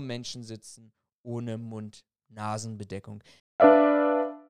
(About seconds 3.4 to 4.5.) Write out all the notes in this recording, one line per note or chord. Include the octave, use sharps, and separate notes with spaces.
D4 B4 D5 E5 F5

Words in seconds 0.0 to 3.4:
Menschen sitzen ohne Mund-Nasenbedeckung.